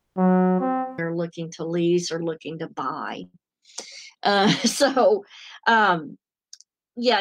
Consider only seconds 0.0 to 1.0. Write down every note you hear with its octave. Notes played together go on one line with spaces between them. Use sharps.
F#3
C4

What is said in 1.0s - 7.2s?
are looking to lease or looking to buy. Uh, so, um, yeah,